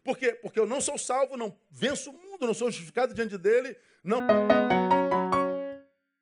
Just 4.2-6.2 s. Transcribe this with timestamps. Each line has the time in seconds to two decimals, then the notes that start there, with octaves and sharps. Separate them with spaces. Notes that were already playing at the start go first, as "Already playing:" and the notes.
Already playing: B3
4.29 G#3 D#5
4.50 B3 D#5
4.70 F#3 F#5
4.90 C#4 A#5
5.11 F#3 B5
5.32 C#4 C#6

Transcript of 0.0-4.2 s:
Por quê? Porque eu não sou salvo, não venço o mundo, não sou justificado diante dele, não